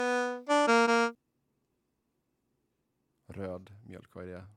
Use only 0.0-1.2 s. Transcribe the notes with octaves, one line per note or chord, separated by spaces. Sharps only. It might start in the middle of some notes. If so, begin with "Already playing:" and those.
Already playing: B3
D4
A#3
A#3